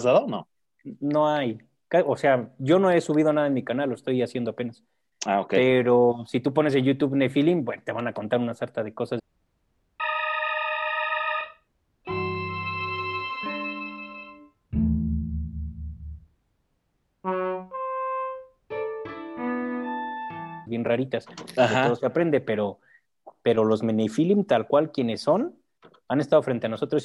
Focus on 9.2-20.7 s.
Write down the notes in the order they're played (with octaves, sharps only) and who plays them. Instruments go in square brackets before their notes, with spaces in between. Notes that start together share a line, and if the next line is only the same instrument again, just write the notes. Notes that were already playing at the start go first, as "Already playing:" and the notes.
[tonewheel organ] D#5 A5 A#5 D#6
[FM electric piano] G2 E3 F#4 [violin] C6 E6
[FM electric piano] G#3 D4
[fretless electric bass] D1 D#2 E3 A3
[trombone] F#3
C5
[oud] A4 A#4 D5
D4 E4
[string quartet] B3
A5
[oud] E3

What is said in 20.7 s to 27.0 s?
bien raritas. Ajá. Todo se aprende, pero, pero los Nephilim, tal cual quienes son, han estado frente a nosotros